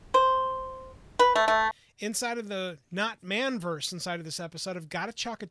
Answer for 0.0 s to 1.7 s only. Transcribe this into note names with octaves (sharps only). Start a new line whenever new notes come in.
C5
B4
A3
A3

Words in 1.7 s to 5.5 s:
Inside of the not man verse inside of this episode, I've got to chalk it